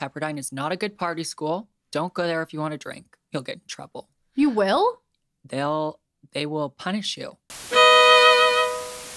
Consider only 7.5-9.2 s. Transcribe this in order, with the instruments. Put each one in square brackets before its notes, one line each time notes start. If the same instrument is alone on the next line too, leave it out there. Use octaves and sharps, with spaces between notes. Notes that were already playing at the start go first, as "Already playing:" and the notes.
[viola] B4 D#5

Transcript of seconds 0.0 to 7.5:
Pepperdine is not a good party school. Don't go there if you want to drink. You'll get in trouble. You will? They'll they will punish you.